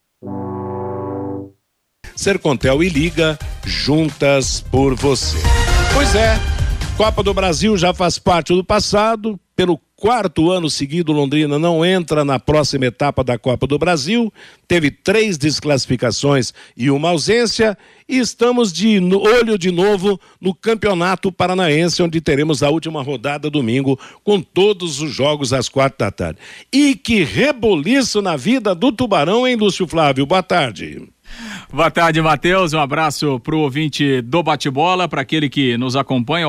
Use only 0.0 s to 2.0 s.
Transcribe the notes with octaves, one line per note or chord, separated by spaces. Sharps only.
G2 B2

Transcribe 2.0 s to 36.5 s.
Sercontel e liga juntas por você. Pois é, Copa do Brasil já faz parte do passado. Pelo quarto ano seguido, Londrina não entra na próxima etapa da Copa do Brasil. Teve três desclassificações e uma ausência. E estamos de olho de novo no Campeonato Paranaense, onde teremos a última rodada domingo, com todos os jogos às quatro da tarde. E que reboliço na vida do Tubarão, hein, Lúcio Flávio? Boa tarde. Boa tarde, Matheus. Um abraço para o ouvinte do Bate-Bola, para aquele que nos acompanha.